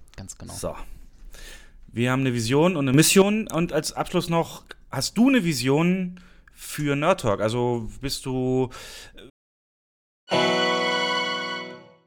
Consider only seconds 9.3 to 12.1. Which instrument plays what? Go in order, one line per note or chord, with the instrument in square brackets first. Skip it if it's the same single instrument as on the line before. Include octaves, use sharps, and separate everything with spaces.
[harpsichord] B2 E3 F#3 [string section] B5 C#6 F#6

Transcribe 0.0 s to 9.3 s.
Ganz genau. So. Wir haben eine Vision und eine Mission und als Abschluss noch, hast du eine Vision für Nerd Talk? Also bist du,